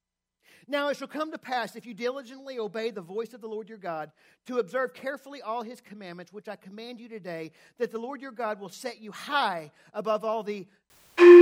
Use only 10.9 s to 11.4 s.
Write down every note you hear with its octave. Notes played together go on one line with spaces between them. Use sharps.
F4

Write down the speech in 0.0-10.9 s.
Now it shall come to pass, if you diligently obey the voice of the Lord your God, to observe carefully all his commandments, which I command you today, that the Lord your God will set you high above all the